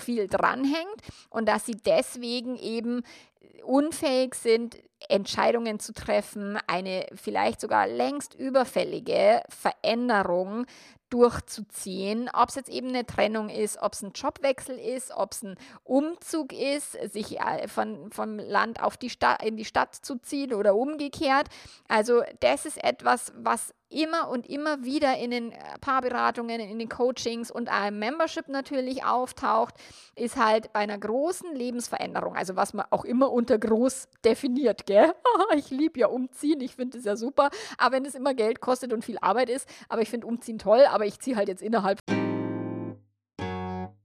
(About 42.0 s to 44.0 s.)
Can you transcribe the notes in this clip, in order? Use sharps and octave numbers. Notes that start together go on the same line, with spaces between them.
A2 F3 G3 C4 D#4 G4
F#2 F#3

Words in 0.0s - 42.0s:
viel dranhängt und dass sie deswegen eben unfähig sind, Entscheidungen zu treffen, eine vielleicht sogar längst überfällige Veränderung durchzuziehen, ob es jetzt eben eine Trennung ist, ob es ein Jobwechsel ist, ob es ein Umzug ist, sich äh, von, vom Land auf die Stadt, in die Stadt zu ziehen oder umgekehrt. Also das ist etwas, was immer und immer wieder in den äh, Paarberatungen, in den Coachings und einem Membership natürlich auftaucht, ist halt bei einer großen Lebensveränderung, also was man auch immer unter groß definiert, gell? ich liebe ja umziehen, ich finde es ja super, aber wenn es immer Geld kostet und viel Arbeit ist, aber ich finde umziehen toll, aber ich ziehe halt jetzt innerhalb